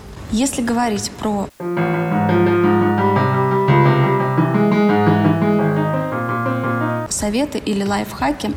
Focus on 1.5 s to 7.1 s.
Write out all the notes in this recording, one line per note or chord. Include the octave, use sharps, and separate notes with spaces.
F3
A1
A1
G#2
F3
F3
G#2
G#2
G3
C3
G3
G3
C#2
C3
G3
C3
E3
G#3
G#3
G#2
E3
E3
G#3
G#1
D#4
C4
A#2
A#2
C4
A#2
D#4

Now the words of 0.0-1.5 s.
Если говорить про